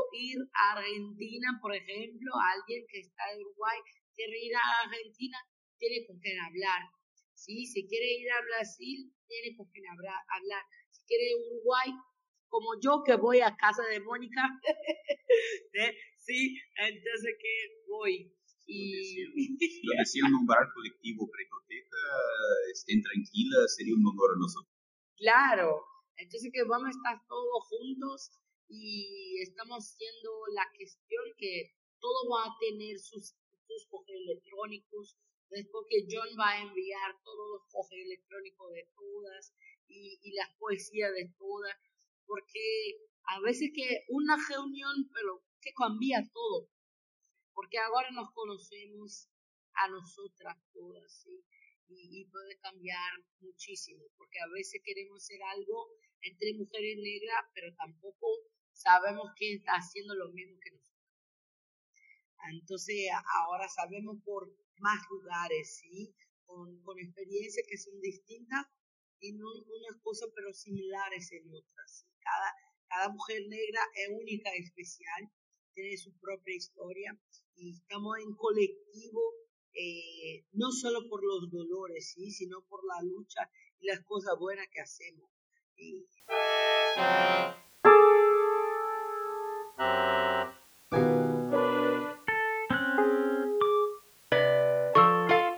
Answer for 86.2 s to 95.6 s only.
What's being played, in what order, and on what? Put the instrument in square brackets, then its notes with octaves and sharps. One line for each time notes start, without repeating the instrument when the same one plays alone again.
[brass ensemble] G4 A4 D#5 E5 F#5 G#5
C#3 F3 F#3 G#3 C4
[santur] G#4 A4 D6
[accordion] F#2 C4 G4 E5 A#5 F#6
[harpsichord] B2 G#5 D6 [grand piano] D#3 F4 G4 [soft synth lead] B4
[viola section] D4 B4 [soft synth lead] A#4 [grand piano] C#5 B5
[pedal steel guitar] A4
C4 C#4 F#6
[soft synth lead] G#4
[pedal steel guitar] D6
[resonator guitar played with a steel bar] C3 B4 D5
[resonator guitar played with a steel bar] F3 A4 [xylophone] C#6 E6
[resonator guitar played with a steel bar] F4 A4 F5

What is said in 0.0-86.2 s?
ir a Argentina, por ejemplo, alguien que está de Uruguay quiere ir a Argentina, tiene con quién hablar, ¿sí? Si quiere ir a Brasil, tiene con quien hablar. Si quiere Uruguay, como yo que voy a casa de Mónica, ¿eh? sí, entonces que voy. Y... Lo decía un bar colectivo Pretoteca, estén tranquilas, sería un honor a nosotros. Claro, entonces que vamos a estar todos juntos y estamos haciendo la cuestión que todo va a tener sus, sus electrónicos, después que John va a enviar todos los correos electrónicos de todas y, y las poesías de todas, porque a veces que una reunión, pero que cambia todo, porque ahora nos conocemos a nosotras todas, ¿sí? Y, y, puede cambiar muchísimo, porque a veces queremos hacer algo entre mujeres negras, pero tampoco sabemos quién está haciendo lo mismo que nosotros. Entonces, ahora sabemos por más lugares, ¿sí? Con, con experiencias que son distintas y no unas cosas pero similares en otras. Cada, cada mujer negra es única y especial, tiene su propia historia y estamos en colectivo eh, no solo por los dolores, ¿sí? sino por la lucha y las cosas buenas que hacemos. Y